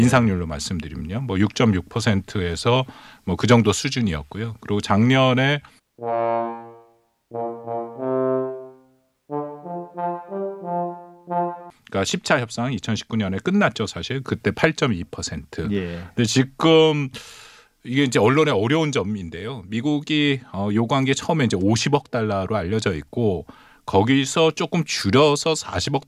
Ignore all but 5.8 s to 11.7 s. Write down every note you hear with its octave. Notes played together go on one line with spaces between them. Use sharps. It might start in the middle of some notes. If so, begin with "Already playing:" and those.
A#2
A#2
A#2
C3
D3
F3
F3
G3
F3
F3